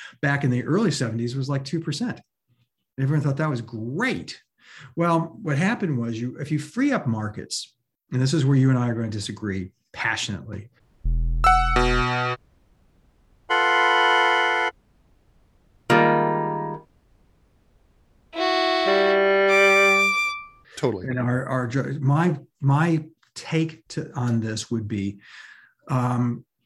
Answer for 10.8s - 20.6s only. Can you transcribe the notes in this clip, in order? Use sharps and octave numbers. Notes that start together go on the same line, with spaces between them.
E1
F#5 E6
B2
F4 A4 B4 F#5 B5 C6
D#3 G3 G#3 A#3 F4
E4 F#4
G3
D6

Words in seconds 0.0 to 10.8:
back in the early 70s was like 2%. Everyone thought that was great. Well, what happened was you if you free up markets, and this is where you and I are going to disagree passionately.